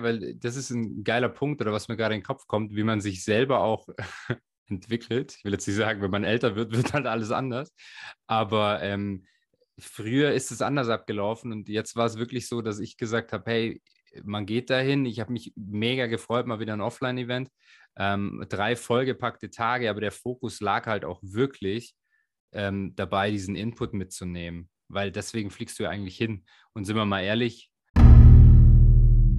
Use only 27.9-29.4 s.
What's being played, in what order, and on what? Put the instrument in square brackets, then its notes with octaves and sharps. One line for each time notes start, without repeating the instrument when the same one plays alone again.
[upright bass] D#1 C2